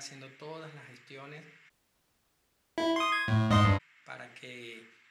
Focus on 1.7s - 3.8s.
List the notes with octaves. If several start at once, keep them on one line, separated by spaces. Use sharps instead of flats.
E4
C6 D#6
G#6
A2
G#2 D#5 C6
G2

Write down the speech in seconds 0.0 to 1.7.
haciendo todas las gestiones